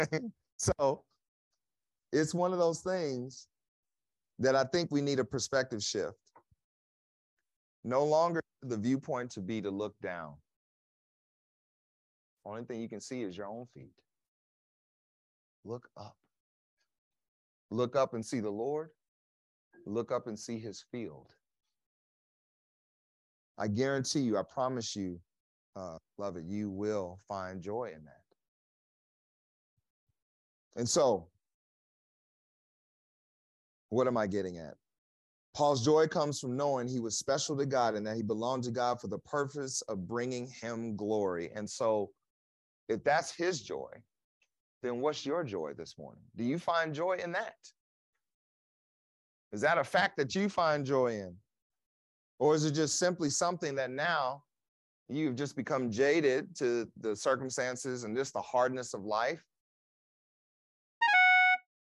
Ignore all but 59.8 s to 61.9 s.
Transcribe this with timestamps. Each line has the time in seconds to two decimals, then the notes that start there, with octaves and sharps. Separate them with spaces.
61.02 A#5
61.08 G#5
61.13 F#5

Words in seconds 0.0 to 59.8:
so it's one of those things that I think we need a perspective shift. No longer the viewpoint to be to look down. Only thing you can see is your own feet. Look up. Look up and see the Lord. Look up and see his field. I guarantee you, I promise you, uh, love it, you will find joy in that. And so, what am I getting at? Paul's joy comes from knowing he was special to God and that he belonged to God for the purpose of bringing him glory. And so, if that's his joy, then what's your joy this morning? Do you find joy in that? Is that a fact that you find joy in? Or is it just simply something that now you've just become jaded to the circumstances and just the hardness of life?